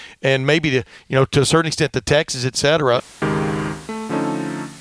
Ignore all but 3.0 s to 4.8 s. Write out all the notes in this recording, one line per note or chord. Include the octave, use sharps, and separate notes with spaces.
G#1 C#2 D#3 G#3 G4
A3
D3 F3 A3 C#4 D#4 A4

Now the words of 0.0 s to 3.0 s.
and maybe the you know to a certain extent the Texas, et cetera.